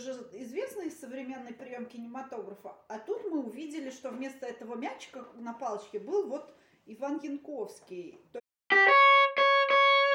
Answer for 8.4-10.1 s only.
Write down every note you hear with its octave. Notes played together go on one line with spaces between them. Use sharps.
G4
C#5
C#5
C#5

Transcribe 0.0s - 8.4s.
же известный современный прием кинематографа. А тут мы увидели, что вместо этого мячика на палочке был вот Иван Янковский. То